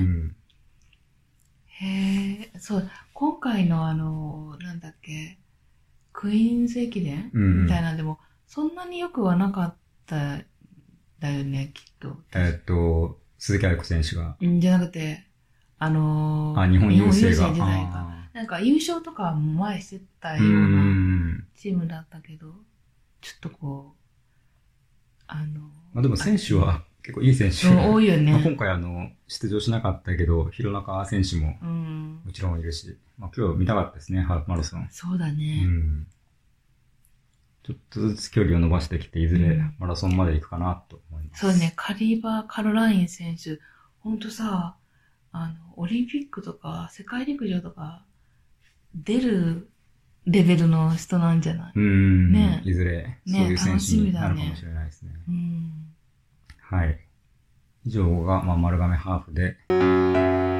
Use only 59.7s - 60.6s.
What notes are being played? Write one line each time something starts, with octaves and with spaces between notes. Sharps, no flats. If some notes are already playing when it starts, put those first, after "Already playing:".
Already playing: F#2 F#3
F#2
F#2 E5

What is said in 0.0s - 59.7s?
ん。へえ、そう、今回のあの、なんだっけ、クイーンズ駅伝うんうんみたいなんでも、そんなによくはなかっただよね、きっと。えーっと、鈴木愛子選手が、うんじゃなくて、あのーあ、日本郵政が。時代か。あなんか優勝とかは前してたようなん。チームだったけど、ちょっとこう、あの、まあでも選手は結構いい選手。うん多いよまあ今ね。回あの、出場しなかったけど、弘中選手もうん。もちろんいるし、まあ今日見たかったですね、ハーフマラソン。うそうだね。ん。ちょっとずつ距離を伸ばしてきて、いずれうんマラソンまで行くかなと思います。そうね、カリーバー・カロライン選手、ほんとさ、あの、オリンピックとか世界陸上とか出るレベルの人なんじゃない？うん。ねいずれ、そういう選手になるかもしれないですね。うん。はい。以上が、まあ、丸亀ハーフで。